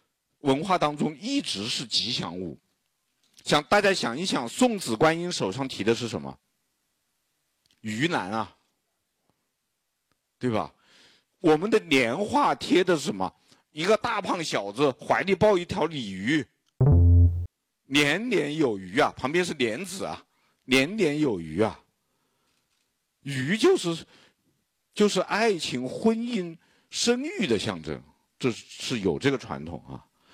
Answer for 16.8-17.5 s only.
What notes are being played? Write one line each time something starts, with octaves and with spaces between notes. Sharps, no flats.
C3
D3
F2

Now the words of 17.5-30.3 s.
年年有余啊。旁边是莲子啊，年年有余啊。鱼就是就是爱情、婚姻、生育的象征，这是有这个传统啊。